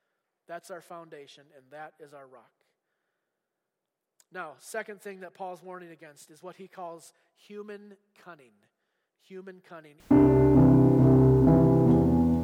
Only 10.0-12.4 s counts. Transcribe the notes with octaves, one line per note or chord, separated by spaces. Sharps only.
C2 D4
C3 E3
C2
C3
E3
E2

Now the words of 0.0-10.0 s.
That's our foundation, and that is our rock. Now, second thing that Paul's warning against is what he calls human cunning. Human cunning.